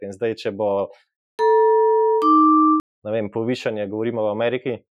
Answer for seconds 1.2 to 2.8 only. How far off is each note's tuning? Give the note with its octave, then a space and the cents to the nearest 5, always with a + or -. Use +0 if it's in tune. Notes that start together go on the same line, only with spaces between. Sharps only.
A4 +0 A#5 +30
D#4 +0 D6 +0